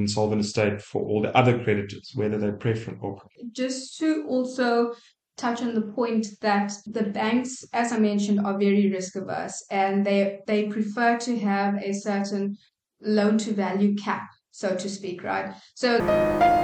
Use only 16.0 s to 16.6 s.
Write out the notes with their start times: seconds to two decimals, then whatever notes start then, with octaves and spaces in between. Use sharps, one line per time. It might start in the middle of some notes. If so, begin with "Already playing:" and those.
Already playing: G#1 G#2 F3
16.08 D#5
16.41 F5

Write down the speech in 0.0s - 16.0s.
insolvent estate for all the other creditors, whether they're preferent or. Just to also touch on the point that the banks, as I mentioned, are very risk averse and they they prefer to have a certain loan to value cap so to speak right? So